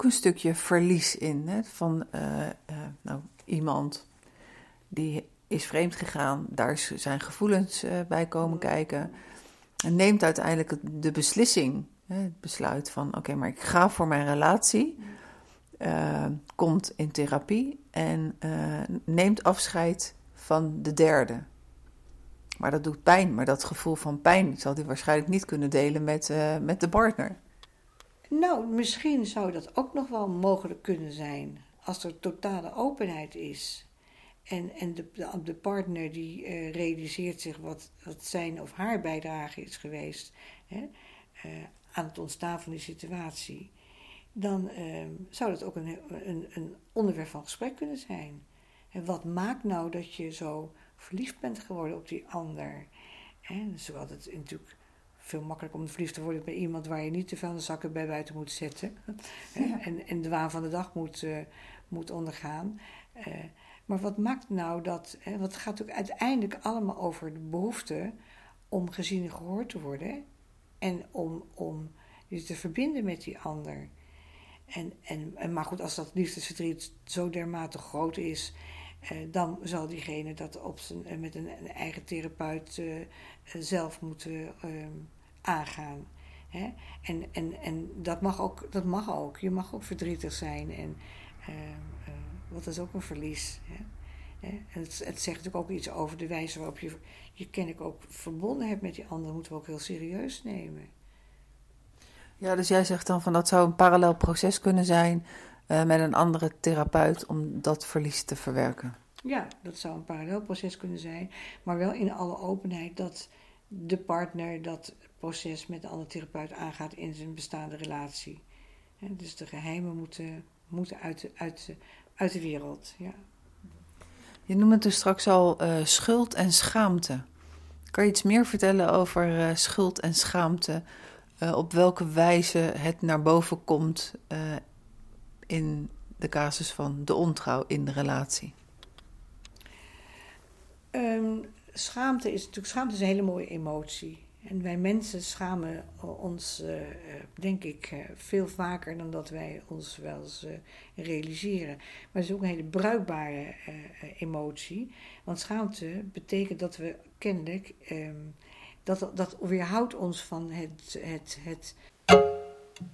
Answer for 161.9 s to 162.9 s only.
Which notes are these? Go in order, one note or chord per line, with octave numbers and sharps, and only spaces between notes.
G#4 C#5 F5 G5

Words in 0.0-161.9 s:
een stukje verlies in. Hè? Van nou, iemand die is vreemd gegaan, daar zijn gevoelens bij komen mm. kijken. En neemt uiteindelijk de beslissing, het besluit van: oké, maar ik ga voor mijn relatie. Uh, komt in therapie en uh, neemt afscheid van de derde. Maar dat doet pijn, maar dat gevoel van pijn zal hij waarschijnlijk niet kunnen delen met, uh, met de partner. Nou, misschien zou dat ook nog wel mogelijk kunnen zijn als er totale openheid is. En, en de, de, partner die realiseert zich wat, wat zijn of haar bijdrage is geweest hè, aan het ontstaan van die situatie. Dan uh, zou dat ook een, een, een, onderwerp van gesprek kunnen zijn. En wat maakt nou dat je zo verliefd bent geworden op die ander? Hè? Dus altijd natuurlijk veel makkelijker om verliefd te worden bij iemand waar je niet de zakken bij buiten moet zetten. En, en de waan van de dag moet, uh, moet ondergaan. Uh, maar wat maakt nou dat. Hè, wat gaat ook uiteindelijk allemaal over de behoefte om gezien en gehoord te worden. En om, om je te verbinden met die ander. En, en, en, maar goed, als dat liefdesverdriet zo dermate groot is, eh, dan zal diegene dat op zijn, eh, met een, een, eigen therapeut eh, zelf moeten ehm, aangaan. Hè? En, en, en dat, mag ook, dat mag ook. Je mag ook verdrietig zijn. En, ehm, wat is ook een verlies. Hè? En het, het, zegt natuurlijk ook iets over de wijze waarop je je ken ook verbonden hebt met die ander, moeten we ook heel serieus nemen. Ja, dus jij zegt dan van dat zou een parallel proces kunnen zijn uh, met een andere therapeut om dat verlies te verwerken. Ja, dat zou een parallel proces kunnen zijn, maar wel in alle openheid dat de partner dat proces met de andere therapeut aangaat in zijn bestaande relatie. dus de geheimen moeten, moeten uit, uit, uit de wereld. Ja. Je noemde het dus straks al uh, schuld en schaamte. Kan je iets meer vertellen over uh, schuld en schaamte? Uh, op welke wijze het naar boven komt in de casus van de ontrouw in de relatie? Um, schaamte is natuurlijk schaamte is een hele mooie emotie. En wij mensen schamen ons, uh, denk ik, uh, veel vaker dan dat wij ons wel eens realiseren. Maar het is ook een hele bruikbare emotie. Want schaamte betekent dat we kennelijk. Um, dat, dat weerhoudt ons van het, het, het